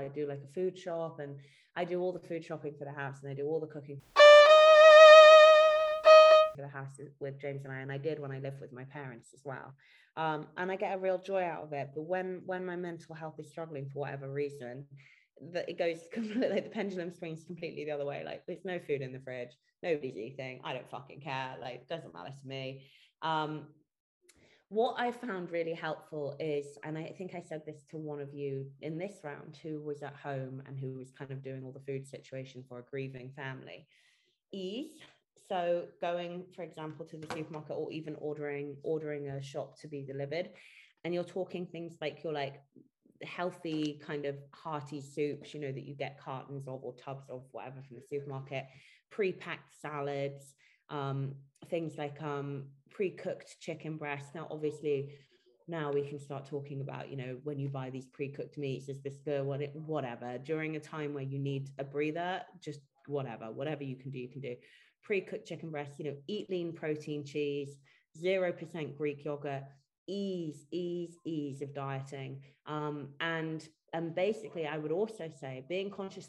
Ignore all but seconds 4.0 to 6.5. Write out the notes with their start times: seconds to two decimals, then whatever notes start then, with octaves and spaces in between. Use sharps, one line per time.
4.18 D5
4.48 D#5
6.05 D#5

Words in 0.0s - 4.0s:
I do like a food shop and I do all the food shopping for the house and I do all the cooking